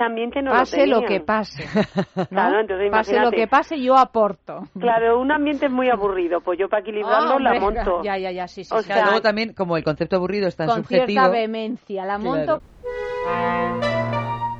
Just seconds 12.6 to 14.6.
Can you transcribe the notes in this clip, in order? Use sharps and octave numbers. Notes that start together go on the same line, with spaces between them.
G#4 B4
A#2 F3
C2 D5 E5 B5
D5 A#5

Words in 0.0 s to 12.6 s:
ambiente no pase lo lo tenían. que pase. ¿no? Claro, entonces pase lo que pase, yo aporto. Claro, un ambiente es muy aburrido, pues yo para equilibrarlo Ah, la monto. Ya, ya, ya, sí, sí. O sí. sea, Luego también, como el concepto aburrido es tan con subjetivo... cierta vehemencia, la monto Claro.